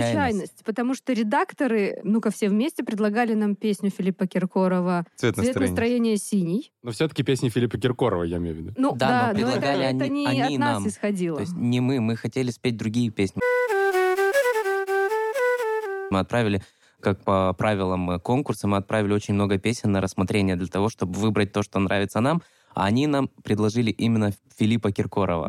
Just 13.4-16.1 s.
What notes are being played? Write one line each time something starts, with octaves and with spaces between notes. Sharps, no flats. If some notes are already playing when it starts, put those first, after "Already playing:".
Already playing: B4
A4
G4
F#4
G4
C#5
B4
A4
G4
G4
A4
C#5
B4
B4
A4
A4
G4